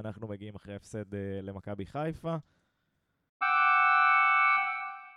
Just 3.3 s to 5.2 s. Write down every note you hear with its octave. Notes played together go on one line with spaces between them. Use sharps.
F#5 G5 D6 E6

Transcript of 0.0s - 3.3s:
אנחנו מגיעים אחרי הפסד למכבי חיפה.